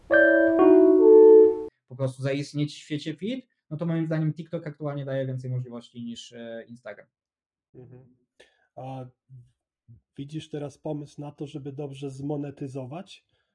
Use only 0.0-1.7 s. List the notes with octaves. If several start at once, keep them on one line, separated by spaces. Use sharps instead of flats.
E4 C#5 D5 G6
D#4 F#4
A4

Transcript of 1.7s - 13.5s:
po prostu zaistnieć w świecie fit, no to moim zdaniem TikTok aktualnie daje więcej możliwości niż e, Instagram. Mhm. A widzisz teraz pomysł na to, żeby dobrze zmonetyzować